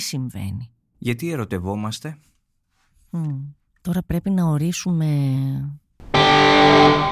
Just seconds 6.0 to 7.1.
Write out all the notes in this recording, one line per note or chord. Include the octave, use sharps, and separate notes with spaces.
D3 G4